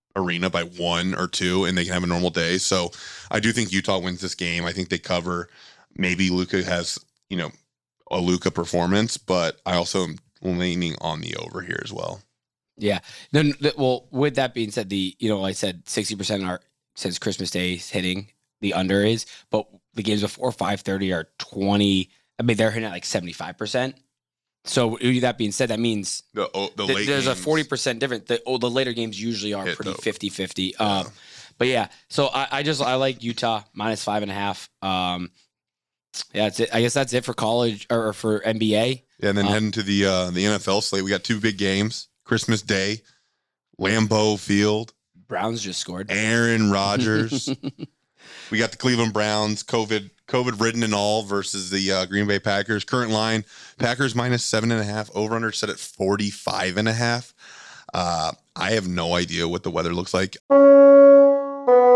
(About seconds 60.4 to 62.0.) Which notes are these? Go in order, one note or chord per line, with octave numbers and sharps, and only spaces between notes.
C#4
B3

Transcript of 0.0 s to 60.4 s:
arena by one or two, and they can have a normal day. So I do think Utah wins this game. I think they cover. Maybe Luka has you know a Luka performance, but I also am leaning on the over here as well. Yeah. No, no, well, with that being said, the you know I said sixty percent are since Christmas Day is hitting the under is, but the games before five thirty are twenty. I mean, they're hitting at like seventy five percent. So with that being said, that means The oh, the th- late there's a forty percent difference. The oh, the later games usually are pretty the- 50-50. Yeah. Um, but yeah, so I, I just I like Utah minus five and a half. Um, yeah, that's it. I guess that's it for college or, or for NBA. Yeah, and then Uh, heading to the uh, the NFL slate, we got two big games: Christmas Day, Lambeau Field, Browns just scored. Aaron Rodgers. we got the Cleveland Browns, COVID COVID ridden and all, versus the uh, Green Bay Packers. Current line: Packers minus seven and a half. Over under set at 45 and a half. Uh, I have no idea what the weather looks like.